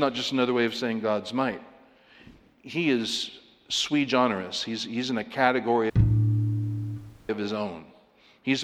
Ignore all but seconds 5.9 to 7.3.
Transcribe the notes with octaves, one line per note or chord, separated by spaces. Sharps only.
A2 D4